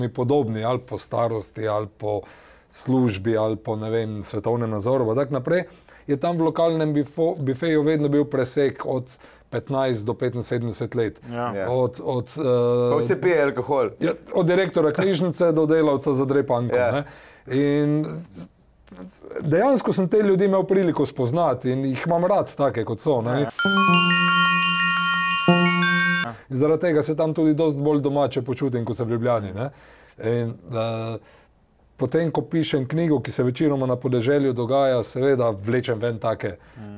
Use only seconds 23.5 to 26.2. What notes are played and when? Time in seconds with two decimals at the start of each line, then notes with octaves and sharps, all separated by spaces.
23.59 F6
23.65 G3
23.77 C#6
23.88 F3
23.94 F7
24.10 A#6
24.28 F6
24.45 C#6
24.63 F7
24.80 A#6
24.97 F6
25.14 C#6
25.31 F7
25.48 F3 F7
25.66 C#7
25.82 G6
26.00 G6